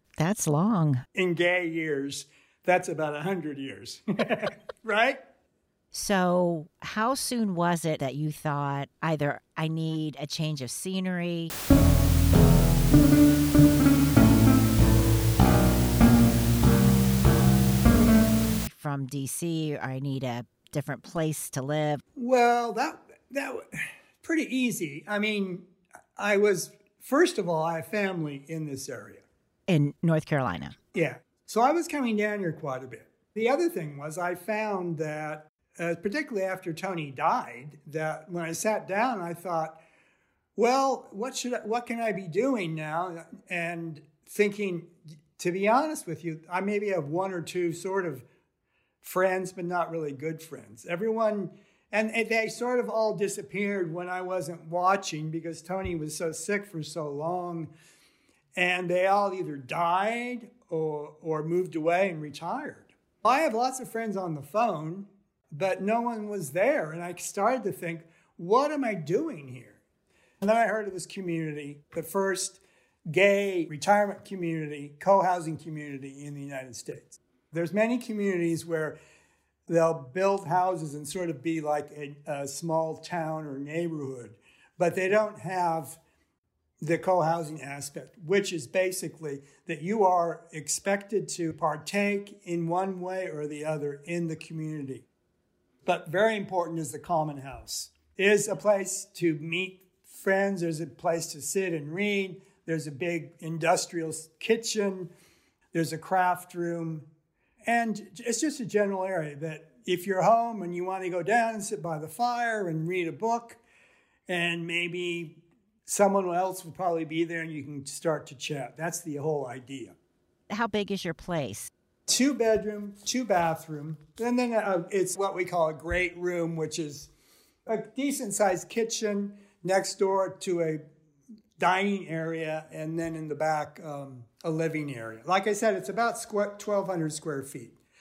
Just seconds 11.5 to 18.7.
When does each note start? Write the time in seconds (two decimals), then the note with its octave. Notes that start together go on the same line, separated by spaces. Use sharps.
11.70 E1 E2 C#3 C#4
12.32 E1 E2 C#3
12.93 D2 D3 D4
13.03 C#4
13.12 D4
13.55 D2 D3 D4
13.80 C4
13.85 C#4
14.16 A#1 A2 C#4
14.47 C4
14.78 A#1 A2
15.39 B1
15.44 A#2
16.01 B1 A#2 A#3
16.63 C2 A#2
17.24 C2 A#2
17.85 A#1 A#3
17.89 G#2 A3
18.01 G#3
18.08 A3